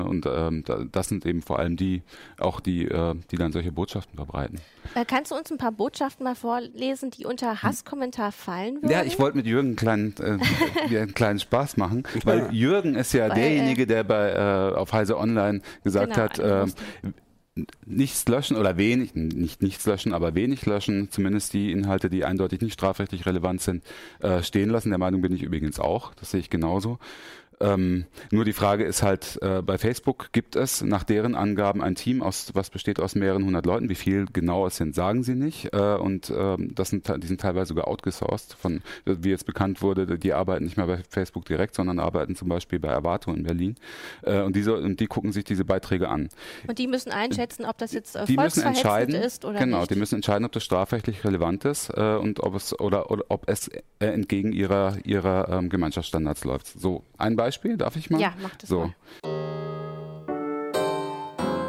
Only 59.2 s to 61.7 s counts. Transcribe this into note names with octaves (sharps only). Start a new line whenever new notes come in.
D#2 G#4
D4 F#4 A4
D3 G4 C5 D#5 F#5 G5 A5
E2 C#3 F#3 E4 C5